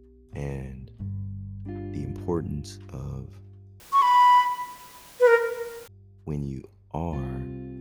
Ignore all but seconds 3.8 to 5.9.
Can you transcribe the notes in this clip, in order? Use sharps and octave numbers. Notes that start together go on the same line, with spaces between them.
C#6
B5
B4
A#4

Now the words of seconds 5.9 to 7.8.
when you are